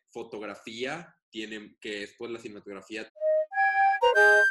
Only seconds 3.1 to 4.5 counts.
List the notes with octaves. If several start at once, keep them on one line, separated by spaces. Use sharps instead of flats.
D#5
G5 G#6
B4 C5 A#5
G#4 D#5 C6 G6